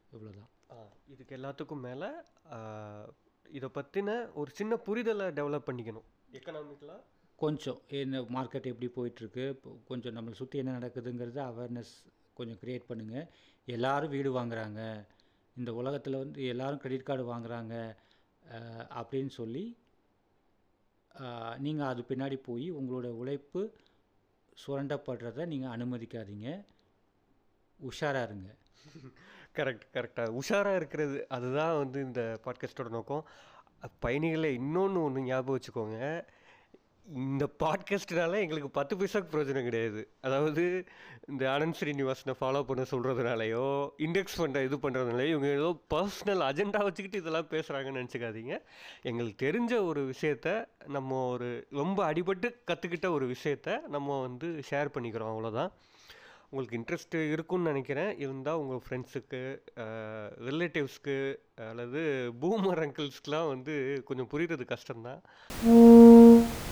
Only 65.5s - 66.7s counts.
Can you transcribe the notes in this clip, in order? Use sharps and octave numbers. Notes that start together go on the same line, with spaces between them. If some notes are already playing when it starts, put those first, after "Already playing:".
A#3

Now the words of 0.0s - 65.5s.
இவ்வளோதான் இதுக்கு எல்லாத்துக்கும் மேலே இதை பற்றின ஒரு சின்ன புரிதலை டெவலப் பண்ணிக்கணும். எக்கனாமிக்கலாக கொஞ்சம். என்ன மார்க்கெட் எப்படி போயிட்டுருக்கு? கொஞ்சம் நம்மளை சுற்றி என்ன நடக்குதுங்கிறது அவேர்னஸ் கொஞ்சம் க்ரியேட் பண்ணுங்கள் எல்லாரும் வீடு வாங்குறாங்க. இந்த உலகத்தில் வந்து எல்லாரும் கிரெடிட் கார்டு வாங்குறாங்க. அஹ், அப்படின்னு சொல்லி நீங்கள் அது பின்னாடி போய் உங்களோட உழைப்பு சுரண்டப்படுறத நீங்கள் அனுமதிக்காதீங்க. உஷாராக இருங்க. கரெக்ட் கரெக்டாக உஷாராக இருக்கிறது அதுதான் வந்து இந்த பாட்காஸ்ட்டோட நோக்கம். பயணிகளை இன்னொன்று ஒன்று ஞாபகம் வச்சுக்கோங்க. இந்த பாட்காஸ்ட்னால எங்களுக்கு பத்து பைசாக்கு பிரயோஜனம் கிடையாது. அதாவது இந்த ஆனந்த் ஸ்ரீனிவாசனை ஃபாலோ பண்ண சொல்கிறதுனாலையோ இண்டெக்ஸ் ஃபண்டை இது பண்ணுறதுனாலையோ இவங்க ஏதோ பர்சனல் அஜெண்டா வச்சுக்கிட்டு இதெல்லாம் பேசுகிறாங்கன்னு நினச்சிக்காதீங்க. எங்களுக்கு தெரிஞ்ச ஒரு விஷயத்த நம்ம ஒரு ரொம்ப அடிபட்டு கற்றுக்கிட்ட ஒரு விஷயத்த நம்ம வந்து ஷேர் பண்ணிக்கிறோம் அவ்வளோதான் உங்களுக்கு இன்ட்ரெஸ்ட் இருக்கும்னு நினைக்கிறேன். இருந்தால் உங்கள் ஃப்ரெண்ட்ஸுக்கு ரிலேட்டிவ்ஸ்க்கு அல்லது பூமர் அங்கிள்ஸ்க்கெலாம் வந்து கொஞ்சம் புரிகிறது கஷ்டம்தான்.